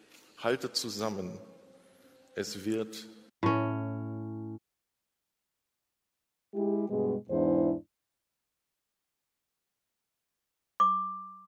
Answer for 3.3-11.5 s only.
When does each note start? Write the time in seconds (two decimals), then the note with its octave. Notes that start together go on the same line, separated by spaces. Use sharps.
3.43 A2 C#4
6.54 G#3 E4 G4
6.89 G2 B2 G#3
7.30 E2 G#2 D4 E4 C5
10.80 D6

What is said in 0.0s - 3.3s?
halte zusammen. Es wird